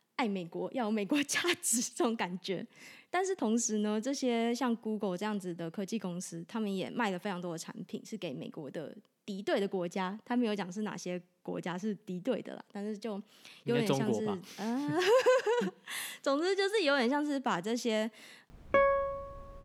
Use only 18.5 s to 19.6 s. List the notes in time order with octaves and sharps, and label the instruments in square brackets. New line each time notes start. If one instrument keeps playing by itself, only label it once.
[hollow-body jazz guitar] C#5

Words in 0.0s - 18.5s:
爱美国要有美国价值这种感觉，但是同时呢，这些像 Google 这样子的科技公司，他们也卖了非常多的产品，是给美国的敌对的国家。他没有讲是哪些国家是敌对的啦，但是就有点像是啊，总之就是有点像是把这些